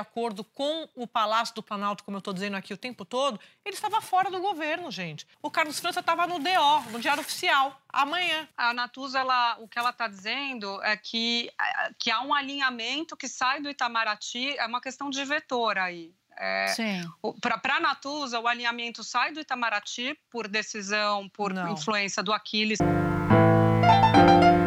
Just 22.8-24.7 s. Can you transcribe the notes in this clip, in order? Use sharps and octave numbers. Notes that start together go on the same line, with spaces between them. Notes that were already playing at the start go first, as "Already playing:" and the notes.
Already playing: G2 D3 F3
A2 E3
F5
A5
G5
A5
G2 F3 G5
G5
F5